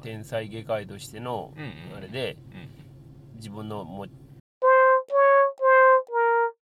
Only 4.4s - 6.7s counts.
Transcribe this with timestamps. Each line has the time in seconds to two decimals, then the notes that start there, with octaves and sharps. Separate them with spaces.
4.63 C5
5.13 C#5
5.62 C5
6.11 A#4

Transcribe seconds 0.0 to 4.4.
天才外科医としてのうんうんあれでうん。自分のも